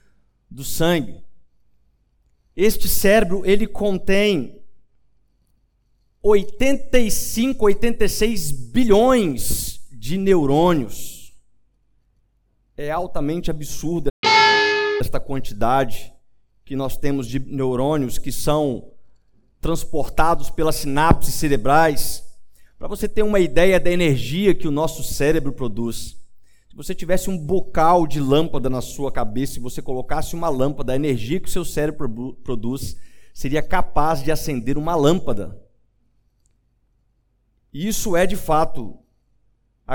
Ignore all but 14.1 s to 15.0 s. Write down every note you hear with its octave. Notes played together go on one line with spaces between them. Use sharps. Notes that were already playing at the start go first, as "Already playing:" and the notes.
G#4 A5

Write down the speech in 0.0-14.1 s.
do sangue. Este cérebro, ele contém 85, 86 bilhões de neurônios. É altamente absurda